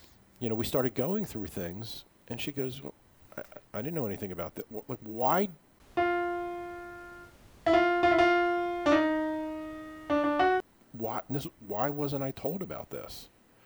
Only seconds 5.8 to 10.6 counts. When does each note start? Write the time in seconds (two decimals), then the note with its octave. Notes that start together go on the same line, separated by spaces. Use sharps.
5.97 F4
7.66 E4
7.73 F4
8.03 F4
8.11 E4
8.18 F4
8.86 D4
8.92 D#4
10.10 D4
10.24 D4
10.39 F#4